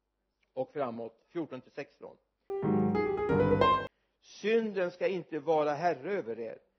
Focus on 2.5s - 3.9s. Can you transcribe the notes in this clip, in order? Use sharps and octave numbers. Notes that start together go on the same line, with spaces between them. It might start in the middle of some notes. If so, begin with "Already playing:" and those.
Already playing: G4
G#2 D#3 F#3
G#4
G4
G#4
G#1 G2 D3 A#4
B4
B4
C5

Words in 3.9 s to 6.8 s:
synden ska inte vara herre över er